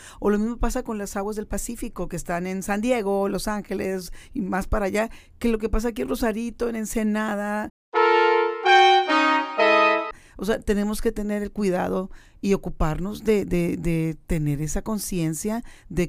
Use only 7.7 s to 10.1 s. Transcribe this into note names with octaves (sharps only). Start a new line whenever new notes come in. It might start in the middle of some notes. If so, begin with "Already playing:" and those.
F4 A4 A#4
F#4 G5
C#4 D#4
G#3 E4 A4 D#5 E5 D#6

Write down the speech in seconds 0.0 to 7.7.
O lo mismo pasa con las aguas del Pacífico que están en San Diego, Los Ángeles y más para allá, que lo que pasa aquí en Rosarito, en Ensenada,